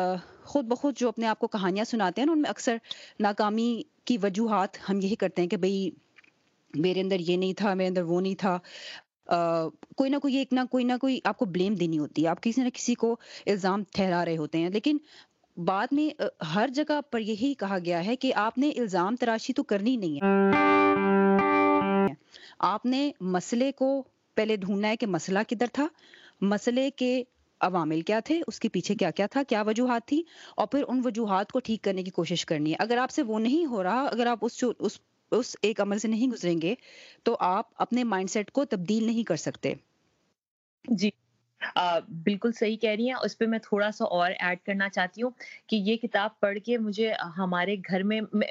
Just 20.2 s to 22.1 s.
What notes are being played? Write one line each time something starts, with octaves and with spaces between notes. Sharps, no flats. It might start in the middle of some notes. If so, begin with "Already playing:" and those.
Already playing: G3
D4 G4
G3
D4 G4
G3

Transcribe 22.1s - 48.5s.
ہے۔ آپ نے مسئلے کو پہلے ڈھونڈنا ہے کہ مسئلہ کدھر تھا، مسئلے کے عوامل کیا تھے؟ اس کے پیچھے کیا کیا تھا؟ کیا وجوہات تھی؟ اور پھر ان وجوہات کو ٹھیک کرنے کی کوشش کرنی ہے۔ اگر آپ سے وہ نہیں ہو رہا، اگر آپ اس اس اس ایک عمل سے نہیں گزریں گے، تو آپ اپنے مائنڈ سیٹ کو تبدیل نہیں کر سکتے۔ جی۔ بالکل صحیح کہہ رہی ہیں۔ اس پہ میں تھوڑا سا اور ایڈ کرنا چاہتی ہوں کہ یہ کتاب پڑھ کے مجھے ہمارے گھر میں